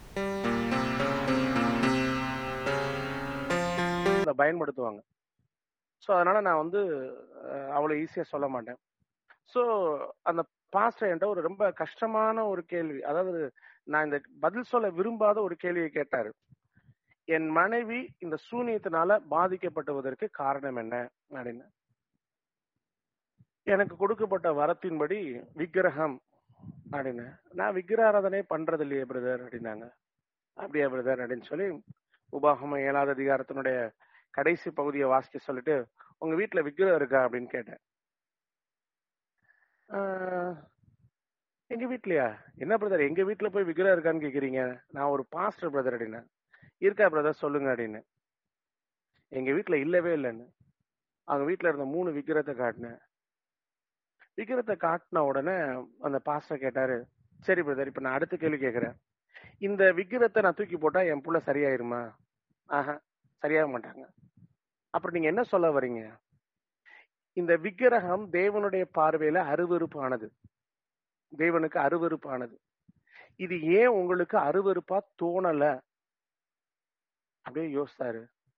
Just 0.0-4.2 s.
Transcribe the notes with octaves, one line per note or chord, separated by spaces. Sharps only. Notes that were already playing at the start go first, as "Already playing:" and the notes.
G3
A#2 A#3
C3 C4
C#3 C#4
C3 C4
A#2 A#3
C3 C4
C#3 C#4
F3 F4
F3 F4
G3 G4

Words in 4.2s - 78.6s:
அதை பயன்படுத்துவாங்க. ஸோ அதனால நான் வந்து அவ்வளோ அவ்வளவு ஈஸியா சொல்ல மாட்டேன். ஸோ அந்த பாஸ்டர் என்கிட்ட ஒரு ரொம்ப கஷ்டமான ஒரு கேள்வி. அதாவது நான் இந்த பதில் சொல்ல விரும்பாத ஒரு கேள்வியை கேட்டாரு. என் மனைவி இந்த சூனியத்தினால பாதிக்கப்பட்டுவதற்கு காரணம் என்ன? அப்படின்னு. எனக்கு கொடுக்கப்பட்ட வரத்தின்படி விக்கிரகம் அப்படின்னு நான் விக்கிராராதனை பண்றது இல்லையே பிரதர் அப்படின்னாங்க. அப்படியா பிரதர் அப்படின்னு சொல்லி உபாகம ஏழாவது அதிகாரத்தினுடைய கடைசி பகுதியை வாசிக்க சொல்லிட்டு உங்க வீட்டுல விக்கிரகம் இருக்கா அப்படின்னு கேட்டேன். ஆஹ், எங்க வீட்லயா? என்ன பிரதர் எங்க வீட்டுல போய் விக்கிரகம் இருக்கான்னு கேக்குறீங்க? நான் ஒரு பாஸ்டர் பிரதர் அப்படின்னு. இருக்கா பிரதர் சொல்லுங்க அப்படின்னு. எங்க வீட்டுல இல்லவே இல்லைன்னு. அவங்க வீட்டுல இருந்த மூணு விக்கிரத்தை காட்டினேன். விக்கிரத்தை காட்டின உடனே அந்த பாஸ்டர் கேட்டாரு சரி பிரதர் இப்ப நான் அடுத்த கேள்வி கேக்குறேன். இந்த விக்கிரத்தை நான் தூக்கி போட்டா என் புள்ள சரியாயிருமா? ஆஹா சரியாக மாட்டாங்க. அப்புறம் நீங்க என்ன சொல்ல வரீங்க இந்த விக்கிரகம் தேவனுடைய பார்வையில அருவறுப்பானது தேவனுக்கு அருவறுப்பானது இது ஏன் உங்களுக்கு அருவறுப்பா தோணல? அப்படியே யோசித்தாரு